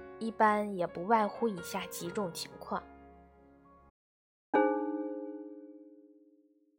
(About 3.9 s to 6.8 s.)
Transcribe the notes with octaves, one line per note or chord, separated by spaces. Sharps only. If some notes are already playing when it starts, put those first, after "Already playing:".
D4 D#4 G#4 C5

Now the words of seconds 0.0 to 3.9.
一般也不外乎以下几种情况：